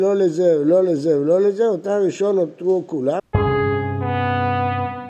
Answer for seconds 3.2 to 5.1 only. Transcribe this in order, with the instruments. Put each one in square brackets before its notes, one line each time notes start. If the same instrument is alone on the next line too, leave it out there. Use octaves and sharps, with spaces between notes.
[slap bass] G2 C3 C#4 [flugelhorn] G#4
[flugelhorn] B3